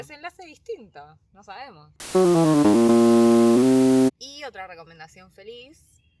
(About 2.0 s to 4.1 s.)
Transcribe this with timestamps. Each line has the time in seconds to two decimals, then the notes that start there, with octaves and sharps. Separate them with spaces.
2.15 F#3
2.25 F3
2.35 E3
2.45 D#3
2.54 D3
2.64 G#2
2.74 A#2
2.89 A#2
3.57 B2
3.63 C3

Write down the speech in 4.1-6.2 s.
Y otra recomendación feliz